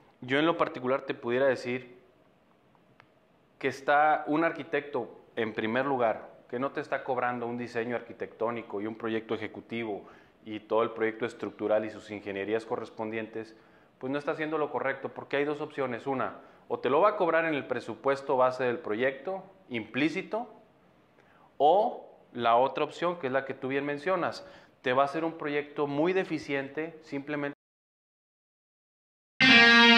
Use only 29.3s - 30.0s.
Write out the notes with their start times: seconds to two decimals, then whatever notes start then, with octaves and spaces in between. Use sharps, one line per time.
29.42 C4
29.49 A#3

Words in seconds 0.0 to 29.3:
Yo en lo particular te pudiera decir que está un arquitecto en primer lugar que no te está cobrando un diseño arquitectónico y un proyecto ejecutivo y todo el proyecto estructural y sus ingenierías correspondientes, pues no está haciendo lo correcto, porque hay dos opciones. Una, o te lo va a cobrar en el presupuesto base del proyecto, implícito, o la otra opción, que es la que tú bien mencionas, te va a hacer un proyecto muy deficiente, simplemente